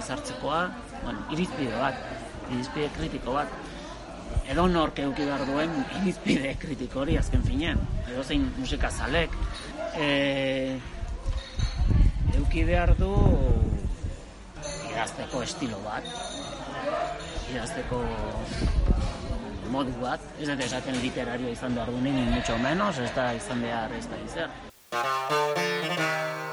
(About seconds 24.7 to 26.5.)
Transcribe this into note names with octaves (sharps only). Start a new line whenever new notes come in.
A#2
C3
D3
D3 F3
D#3
F3
C3 D#3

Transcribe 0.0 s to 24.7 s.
ezartzekoa, bueno, irizpide bat, irizpide kritiko bat, edo nork eduki behar duen irizpide kritiko hori azken finean, edo zein musika zalek, e, eduki behar du idazteko estilo bat, idazteko modu bat, ez dut esaten literario izan behar du ni mucho menos, ez da izan behar ez da izan.